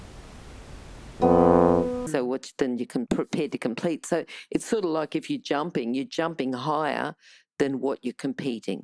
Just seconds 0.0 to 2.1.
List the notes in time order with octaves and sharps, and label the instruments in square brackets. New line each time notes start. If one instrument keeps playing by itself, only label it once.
[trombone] F2 [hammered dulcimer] B3